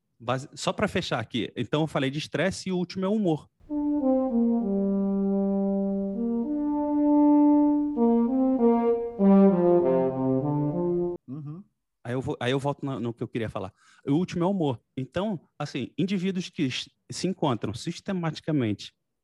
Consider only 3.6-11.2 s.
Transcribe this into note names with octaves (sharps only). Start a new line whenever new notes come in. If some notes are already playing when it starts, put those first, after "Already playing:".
D4
C4
A#3
G3
A#3
D4
A#3
C4
A#3
G3
F3
C3
C3
D3
F3